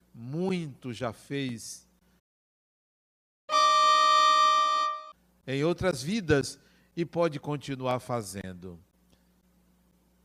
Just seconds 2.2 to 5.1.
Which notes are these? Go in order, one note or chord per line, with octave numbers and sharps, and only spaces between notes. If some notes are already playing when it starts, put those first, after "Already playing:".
D#5 D6